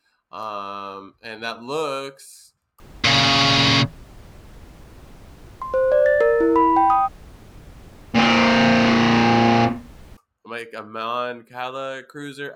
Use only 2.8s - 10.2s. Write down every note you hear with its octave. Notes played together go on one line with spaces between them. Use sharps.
A#2 C#3
C6
C5
D5
A6
A#4
E4
B5
G5
D#6
A#2 C4